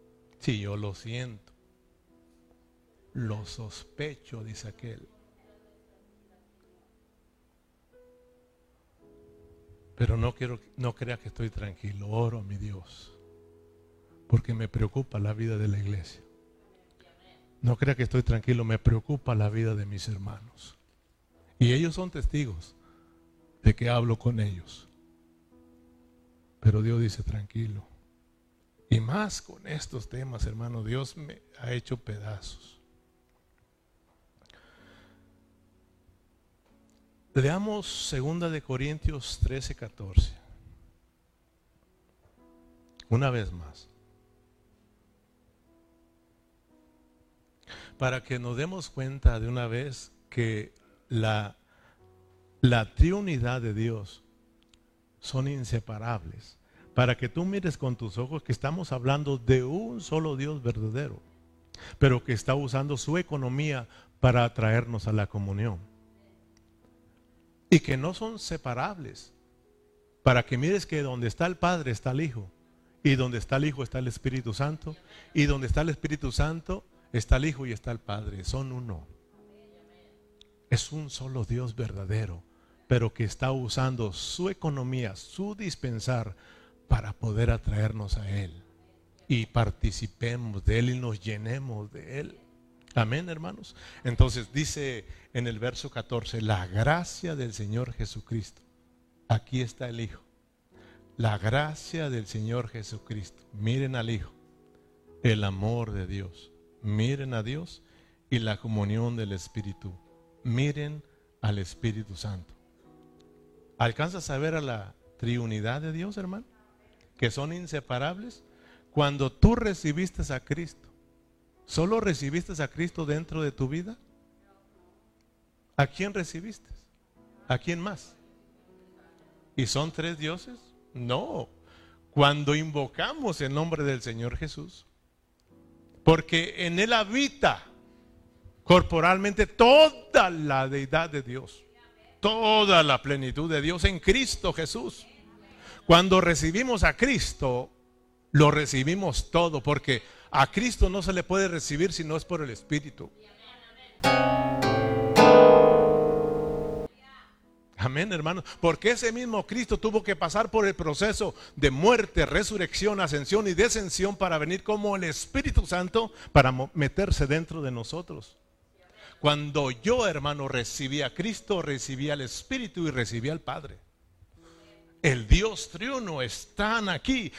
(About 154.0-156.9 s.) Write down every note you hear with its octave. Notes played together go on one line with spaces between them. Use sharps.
C3 C#4 D#5 F#5 G#5
A2 G4
D#3 G#3 A3 B3 C4 D4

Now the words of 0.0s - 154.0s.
Sí, yo lo siento. Lo sospecho, dice aquel. Pero no quiero, no crea que estoy tranquilo. Oro a mi Dios. Porque me preocupa la vida de la iglesia. No crea que estoy tranquilo, me preocupa la vida de mis hermanos. Y ellos son testigos de que hablo con ellos. Pero Dios dice, tranquilo. Y más con estos temas, hermano, Dios me ha hecho pedazos. Leamos segunda de Corintios 13, 14. Una vez más. Para que nos demos cuenta de una vez que la, la triunidad de Dios son inseparables. Para que tú mires con tus ojos que estamos hablando de un solo Dios verdadero, pero que está usando su economía para atraernos a la comunión y que no son separables. Para que mires que donde está el Padre está el Hijo, y donde está el Hijo está el Espíritu Santo, y donde está el Espíritu Santo está el Hijo y está el Padre. Son uno. Es un solo Dios verdadero, pero que está usando su economía, su dispensar, para poder atraernos a Él. Y participemos de Él y nos llenemos de Él. Amén, hermanos. Entonces dice en el verso 14, la gracia del Señor Jesucristo. Aquí está el Hijo. La gracia del Señor Jesucristo. Miren al Hijo. El amor de Dios. Miren a Dios y la comunión del Espíritu. Miren al Espíritu Santo. ¿Alcanzas a ver a la triunidad de Dios, hermano? Que son inseparables. Cuando tú recibiste a Cristo, ¿Solo recibiste a Cristo dentro de tu vida? ¿A quién recibiste? ¿A quién más? ¿Y son tres dioses? No. cuando invocamos el nombre del Señor Jesús. Porque en Él habita corporalmente toda la deidad de Dios. Toda la plenitud de Dios en Cristo Jesús. Cuando recibimos a Cristo, lo recibimos todo, porque a Cristo no se le puede recibir si no es por el Espíritu.